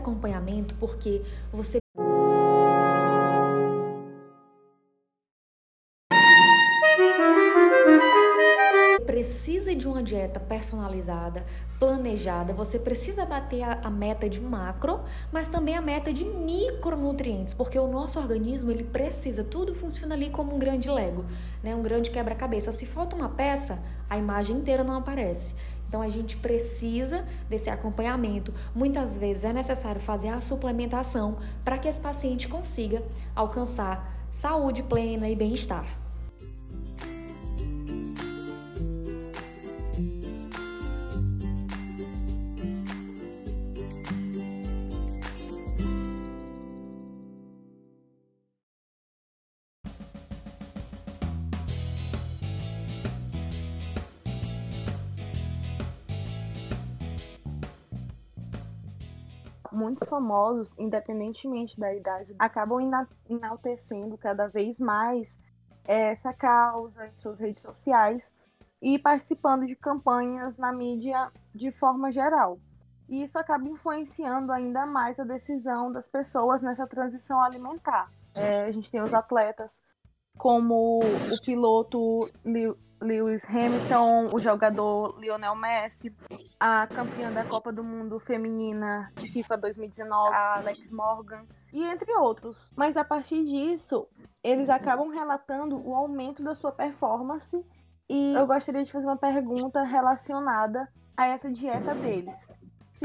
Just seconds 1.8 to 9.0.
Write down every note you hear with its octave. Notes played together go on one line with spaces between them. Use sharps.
A#2 C#3 F3 F#3 G#4
A#5
D#5
F#4
E4
G4
F4
C5
D#4
B5
G#4
D#5
G5
G4